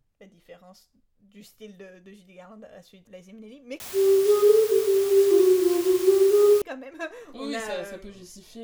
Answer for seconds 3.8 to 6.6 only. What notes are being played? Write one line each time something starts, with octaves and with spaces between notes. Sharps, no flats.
G4
G#4
A4
G4
G4
G4
F4
F#4
F4
F#4
F#4
G4
G#4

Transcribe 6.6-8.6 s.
quand même. oui, ça, ça, peut justifier